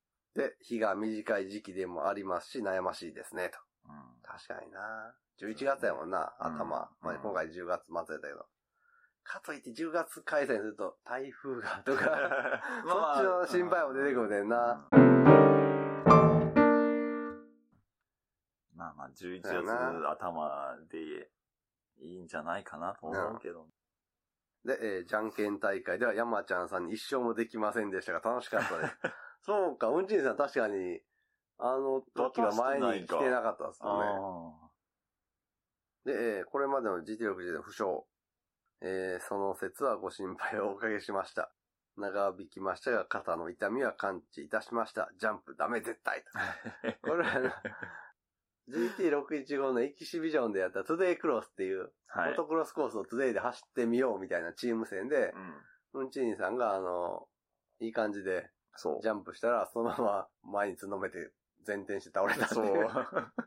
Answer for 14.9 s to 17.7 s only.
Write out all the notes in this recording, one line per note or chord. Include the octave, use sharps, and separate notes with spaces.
C3 F3 A3 B3 C#4
D3 G3 C#4 D#4 A#4
A1 D#2 A4 D#5 C6 D6
A#3 D4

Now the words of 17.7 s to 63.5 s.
うん まあまあ、11そうや月な頭で いいんじゃないかなと思うけど。で、えーじゃんけん大会では山ちゃんさんに一生もできませんでしたが楽しかったです。そうか、うんちんさん確かに、あの時は前に来てなかったですよね。あで、えーこれまでの GT60 の負傷。えーその節はご心配をおかけしました。長引きましたが、肩の痛みは完治いたしました。ジャンプダメ絶対と。これあの、GT615 のエキシビジョンでやったトゥデイクロスっていう、あ。はいモ。トクロスコースをトゥデイで走ってみようみたいなチーム戦でう、ん。うんちさんがあの、いい感じでそう。ジャンプしたら、そのまま前につんのめて前転して倒れたってそう